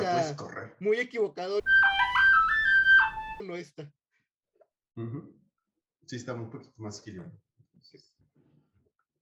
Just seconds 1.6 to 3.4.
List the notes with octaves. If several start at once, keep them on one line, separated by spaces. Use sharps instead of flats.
G6
G5
B5
G6
E6
A6
G6
G6
A5
A5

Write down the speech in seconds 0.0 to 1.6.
puedes sea, correr. muy equivocado